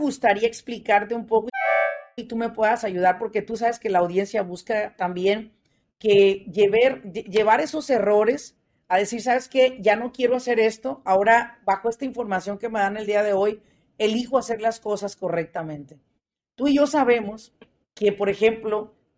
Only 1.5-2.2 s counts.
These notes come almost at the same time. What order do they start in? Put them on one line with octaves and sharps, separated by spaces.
G5 F#5 E5 C#5 D5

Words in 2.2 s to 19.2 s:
y tú me puedas ayudar porque tú sabes que la audiencia busca también que llevar, llevar esos errores a decir, ¿sabes qué? Ya no quiero hacer esto. Ahora, bajo esta información que me dan el día de hoy, elijo hacer las cosas correctamente. Tú y yo sabemos que, por ejemplo,